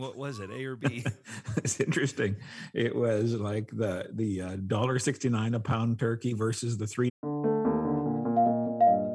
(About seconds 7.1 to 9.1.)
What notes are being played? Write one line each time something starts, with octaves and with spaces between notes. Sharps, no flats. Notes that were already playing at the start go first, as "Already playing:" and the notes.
D3
A3
D#2
D3
A#2
A#2
F5
A#2 D#5
A#2
F5
G2 D#5